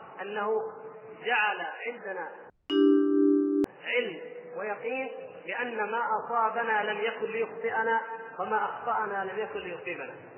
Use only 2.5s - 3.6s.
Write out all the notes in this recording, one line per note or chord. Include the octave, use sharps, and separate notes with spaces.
D4 E4 G4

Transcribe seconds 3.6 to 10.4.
علم ويقين بأن ما أصابنا لم يكن ليخطئنا وما أخطأنا لم يكن ليصيبنا.